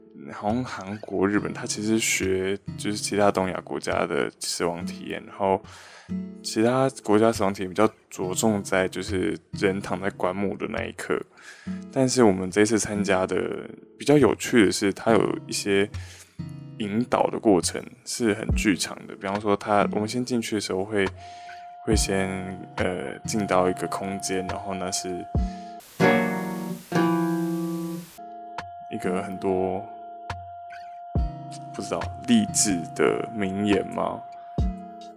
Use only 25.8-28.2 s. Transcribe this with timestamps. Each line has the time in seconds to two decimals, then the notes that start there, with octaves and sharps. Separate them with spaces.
26.00 E3 F#3 A#3 D4 F#4 C#5
26.92 E3 F3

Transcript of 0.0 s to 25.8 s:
好像韩国、日本，他其实学就是其他东亚国家的死亡体验，然后其他国家死亡体验比较着重在就是人躺在棺木的那一刻，但是我们这次参加的比较有趣的是，它有一些。引导的过程是很剧场的，比方说他，我们先进去的时候会会先呃进到一个空间，然后呢是